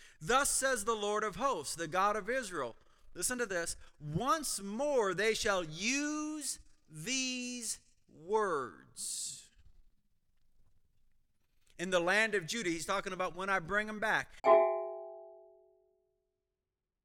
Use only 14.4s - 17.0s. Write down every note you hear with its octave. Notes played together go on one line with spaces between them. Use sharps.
F#4 G#4 E5 G5 G#5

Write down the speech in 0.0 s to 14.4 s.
Thus says the Lord of hosts, the God of Israel. Listen to this. Once more they shall use these words. In the land of Judah, he's talking about when I bring them back.